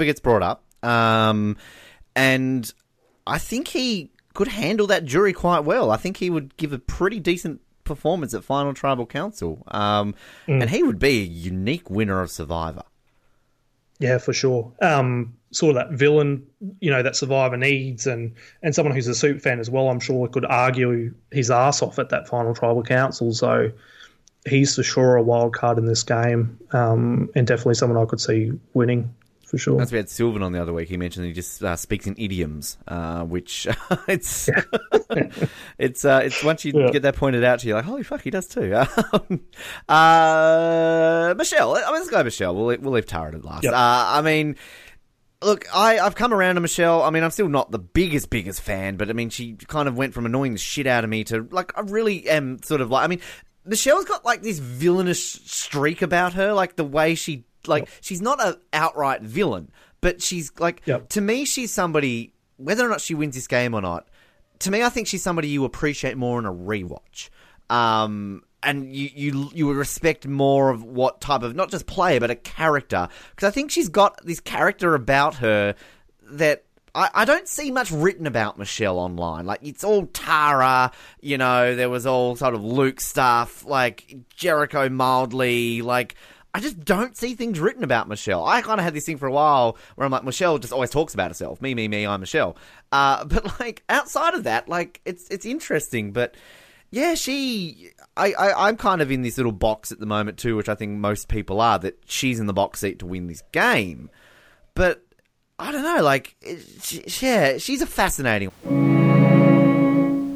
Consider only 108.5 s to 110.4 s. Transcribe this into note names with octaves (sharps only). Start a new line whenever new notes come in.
C#3 E3 G3 C#4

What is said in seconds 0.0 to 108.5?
gets brought up, um, and I think he could handle that jury quite well. I think he would give a pretty decent performance at Final Tribal Council, um, mm. and he would be a unique winner of Survivor. Yeah, for sure. Um, sort of that villain, you know, that Survivor needs, and and someone who's a super fan as well. I'm sure could argue his ass off at that Final Tribal Council. So he's for sure a wild card in this game, um, and definitely someone I could see winning for sure. As we had Sylvan on the other week, he mentioned he just uh, speaks in idioms, uh, which it's it's uh, it's once you yeah. get that pointed out to you, like holy fuck, he does too. uh, Michelle, I mean, let's go Michelle. We'll we'll leave Tara at last. Yep. Uh, I mean. Look, I, I've come around to Michelle. I mean, I'm still not the biggest, biggest fan, but I mean, she kind of went from annoying the shit out of me to, like, I really am sort of like, I mean, Michelle's got like this villainous streak about her, like the way she like yep. she's not an outright villain, but she's like yep. to me she's somebody whether or not she wins this game or not. To me, I think she's somebody you appreciate more in a rewatch. Um, and you, you you would respect more of what type of not just player but a character because I think she's got this character about her that I, I don't see much written about Michelle online. Like it's all Tara, you know. There was all sort of Luke stuff, like Jericho mildly, like. I just don't see things written about Michelle. I kind of had this thing for a while where I'm like, Michelle just always talks about herself. Me, me, me, I'm Michelle. Uh, but like outside of that, like it's it's interesting. But yeah, she. I, I I'm kind of in this little box at the moment too, which I think most people are. That she's in the box seat to win this game, but I don't know. Like, she, yeah, she's a fascinating